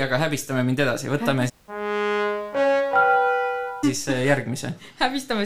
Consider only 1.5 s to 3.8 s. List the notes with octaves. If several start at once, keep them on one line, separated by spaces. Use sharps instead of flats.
G#3
C#4 C#5
B4 G5 F6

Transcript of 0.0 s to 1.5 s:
okay,, aga häbistame mind edasi, võtame